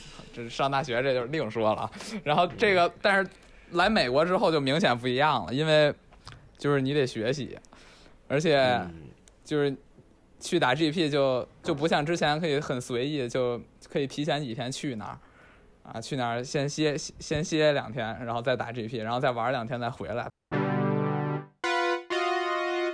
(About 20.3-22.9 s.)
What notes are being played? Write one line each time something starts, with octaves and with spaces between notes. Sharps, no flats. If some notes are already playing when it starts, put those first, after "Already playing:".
B2 D3 G3
F4 B4 F#5
F4 F#4 D#5